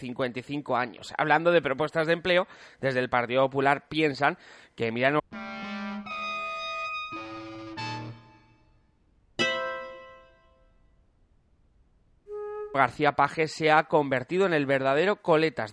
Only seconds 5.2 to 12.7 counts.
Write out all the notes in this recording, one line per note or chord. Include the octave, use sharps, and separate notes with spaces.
D3 G3 A3
G#3 C6
E5 F#5 D#6
E4 C#5
A#2 G#3 D#4 A5
C5 E5 B5
G#4